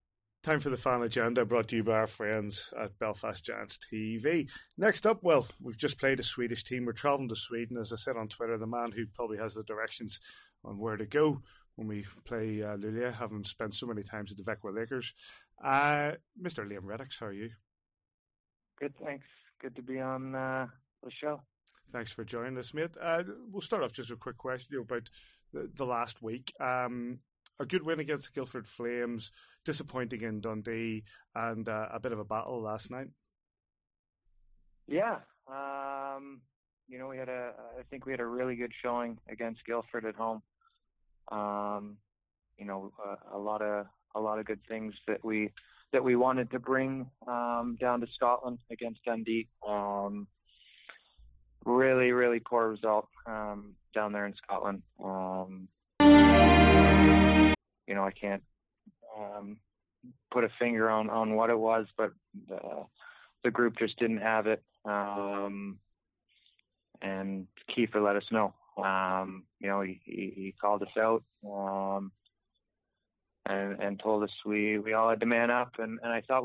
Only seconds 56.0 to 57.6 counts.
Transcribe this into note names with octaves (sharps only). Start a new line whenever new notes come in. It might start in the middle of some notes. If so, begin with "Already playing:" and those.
Already playing: D#2 D#3 G3 D4
F4
D#4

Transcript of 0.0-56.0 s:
Time for the fan agenda brought to you by our friends at Belfast Giants TV. Next up, well, we've just played a Swedish team. We're travelling to Sweden. As I said on Twitter, the man who probably has the directions on where to go when we play uh, Luleå, having spent so many times at the Växjö Lakers. Uh, Mr. Liam Reddox, how are you? Good, thanks. Good to be on uh, the show. Thanks for joining us, mate. Uh, we'll start off just a quick question about the, the last week. Um, a good win against the Guildford Flames, disappointing in Dundee, and uh, a bit of a battle last night. Yeah, um, you know, we had a. I think we had a really good showing against Guildford at home. Um, you know, a, a lot of a lot of good things that we that we wanted to bring um, down to Scotland against Dundee. Um, really, really poor result um, down there in Scotland. Um,